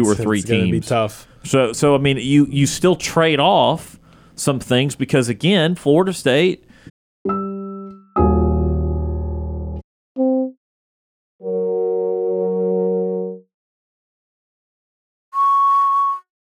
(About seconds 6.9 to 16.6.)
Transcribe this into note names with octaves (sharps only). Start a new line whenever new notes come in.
G3 E6
D#1 D#2 F4 F#4 G#5 D#6
C4
F#3 A#4
C#6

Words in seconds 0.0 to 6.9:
or three it's gonna Be teams. tough. So, so I mean, you you still trade off some things because again, Florida State,